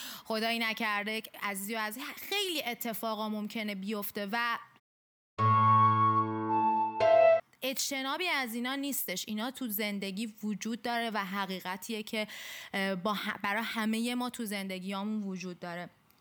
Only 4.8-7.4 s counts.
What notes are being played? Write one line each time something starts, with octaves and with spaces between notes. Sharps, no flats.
A2 C#6
A5
C5 E5 F5